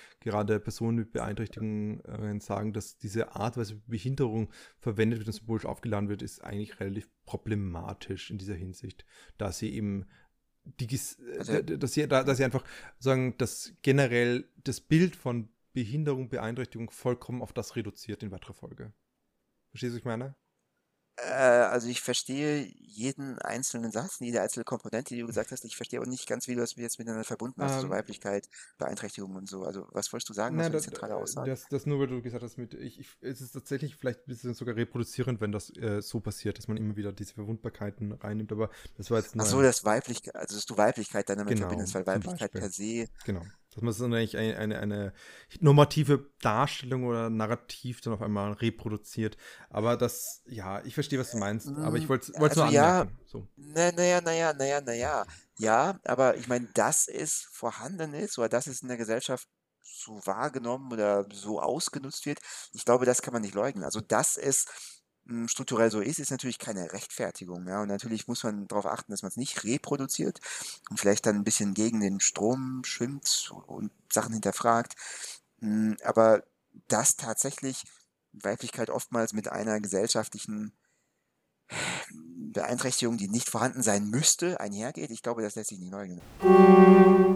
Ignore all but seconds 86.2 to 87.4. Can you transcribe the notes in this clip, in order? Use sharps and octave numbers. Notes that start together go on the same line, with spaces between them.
F#3 G3 F#4 G4